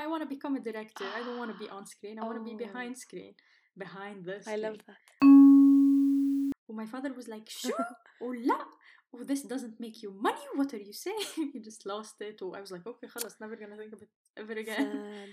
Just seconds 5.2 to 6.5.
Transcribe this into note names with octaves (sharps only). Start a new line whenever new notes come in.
C#4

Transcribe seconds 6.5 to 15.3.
Oh, my father was like شو ولا oh this doesn't make you money what are you saying he just lost it oh I was like okay خلص never gonna think of it ever again